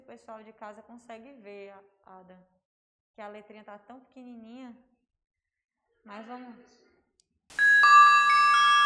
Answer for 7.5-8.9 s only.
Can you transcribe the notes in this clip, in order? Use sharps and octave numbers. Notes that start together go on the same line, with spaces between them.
G#6
D6
D6
C#7
F6